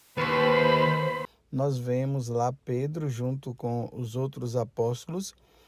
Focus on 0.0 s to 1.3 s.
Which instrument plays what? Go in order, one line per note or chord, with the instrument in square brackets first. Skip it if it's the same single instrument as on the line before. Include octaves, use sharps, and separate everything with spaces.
[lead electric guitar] D#2 [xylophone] B4 C#6 [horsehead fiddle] C5 [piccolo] B5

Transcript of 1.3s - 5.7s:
nós vemos lá Pedro, junto com os outros apóstolos,